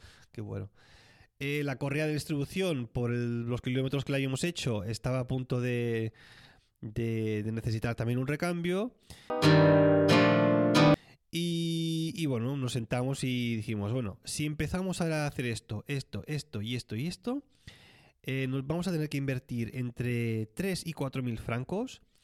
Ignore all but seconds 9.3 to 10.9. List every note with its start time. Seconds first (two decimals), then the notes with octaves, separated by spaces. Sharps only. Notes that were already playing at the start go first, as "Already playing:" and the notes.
Already playing: B3 D#4 G4
9.42 G2 D#3 G3
10.09 A#2 F3 A3 D4 F4
10.75 D#3 G3 B3 D4